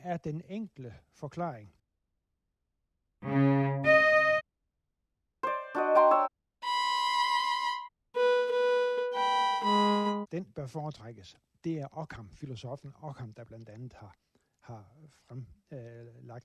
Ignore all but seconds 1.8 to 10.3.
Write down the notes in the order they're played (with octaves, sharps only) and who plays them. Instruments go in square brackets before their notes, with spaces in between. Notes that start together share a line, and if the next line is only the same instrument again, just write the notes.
[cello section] C#3
D#5
[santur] C5 D5
D4 F#4 D#5
D5 G5 A#5 C6
C#5 E6
[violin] B5 C6
[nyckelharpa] B4
B4
G5 B5
G#3 B5